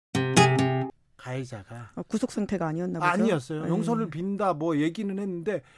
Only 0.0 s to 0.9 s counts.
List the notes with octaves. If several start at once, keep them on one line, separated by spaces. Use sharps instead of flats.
C3
C3 G#4
C3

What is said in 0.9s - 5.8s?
가해자가 어, 구속 상태가 아니었나 보죠. 아니었어요. 네. 용서를 빈다 뭐 얘기는 했는데